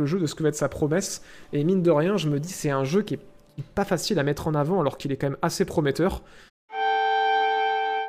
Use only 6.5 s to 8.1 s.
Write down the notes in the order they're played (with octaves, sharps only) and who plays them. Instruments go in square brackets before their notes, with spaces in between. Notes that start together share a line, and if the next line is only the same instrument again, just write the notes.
[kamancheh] A4 G5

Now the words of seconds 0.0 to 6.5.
le jeu, de ce que va être sa promesse, et mine de rien, je me dis, c'est un jeu qui est pas facile à mettre en avant, alors qu'il est quand même assez prometteur.